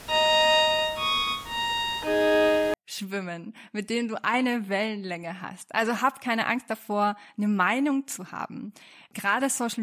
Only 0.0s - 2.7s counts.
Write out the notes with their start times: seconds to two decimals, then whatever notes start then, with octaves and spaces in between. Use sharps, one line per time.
0.10 D#5 A#5
0.98 C#6 D#6
1.49 A#5
2.04 D#4 G#4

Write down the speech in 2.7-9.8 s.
schwimmen, mit denen du eine Wellenlänge hast. Also hab keine Angst davor, eine Meinung zu haben. Gerade Social